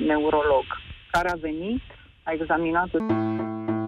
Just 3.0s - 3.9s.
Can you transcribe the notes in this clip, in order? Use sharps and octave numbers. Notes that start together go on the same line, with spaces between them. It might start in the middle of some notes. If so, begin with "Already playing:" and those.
Already playing: A3
A2
A2
A2